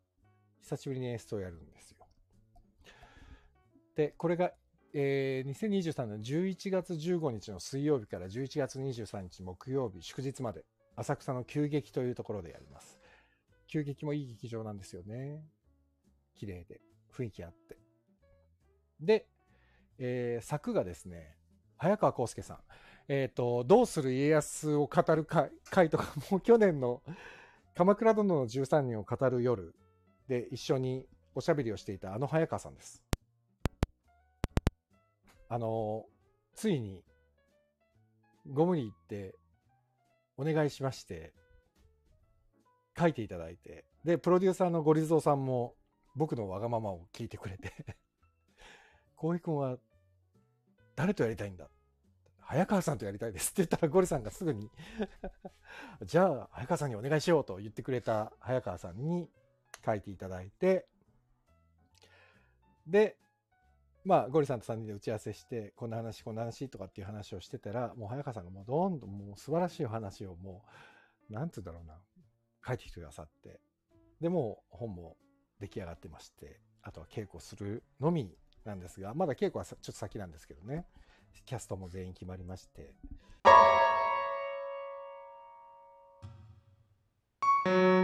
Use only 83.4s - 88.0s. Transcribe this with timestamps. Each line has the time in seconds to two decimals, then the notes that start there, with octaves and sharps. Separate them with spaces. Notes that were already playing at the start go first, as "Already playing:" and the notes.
83.45 C#5 E5 A#5 B5 D6
87.42 C#6
87.65 F#3